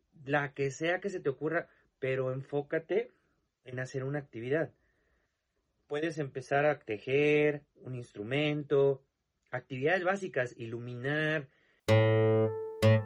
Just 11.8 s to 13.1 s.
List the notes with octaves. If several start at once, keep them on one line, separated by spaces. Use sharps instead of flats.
A2
A2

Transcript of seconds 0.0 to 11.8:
la que sea que se te ocurra, pero enfócate en hacer una actividad. Puedes empezar a tejer un instrumento, actividades básicas, iluminar,